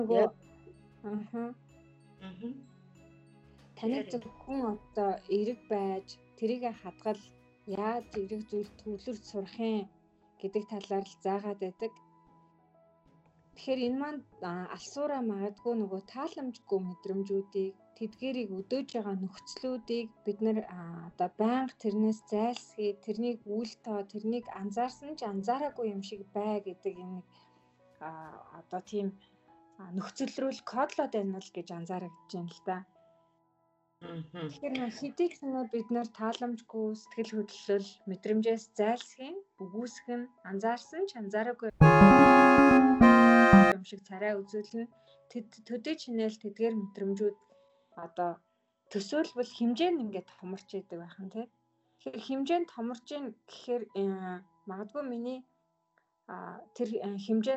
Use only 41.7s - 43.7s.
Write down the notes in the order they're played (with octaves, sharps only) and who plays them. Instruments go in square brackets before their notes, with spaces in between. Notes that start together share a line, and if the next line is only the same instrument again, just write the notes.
[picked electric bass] D#3 [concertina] F4 G#4 C#5 G#5
[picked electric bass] G3
C4
C#4
C4
C#4
C4
[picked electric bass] A#3 [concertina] F4 C5 D#5 G5
[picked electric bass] G3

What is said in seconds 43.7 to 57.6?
юм шиг царай үзүүлнэ тэд төдий чинэл тэдгээр мэдрэмжүүд одоо төсөөлбөл хэмжээ нь ингээд томорч идэг байхan тий. Тэгэхээр хэмжээ нь томорч ийн гэхээр э, магадгүй миний тэр э, хэмжээ